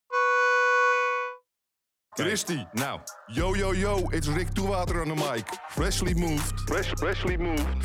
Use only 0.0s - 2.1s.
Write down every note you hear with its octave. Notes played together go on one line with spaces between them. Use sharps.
B4 C#6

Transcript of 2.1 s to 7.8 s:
Daar is die. Nou, Yo, yo, yo, it's Rick Toewater on the mic. Freshly moved. Fresh, freshly moved.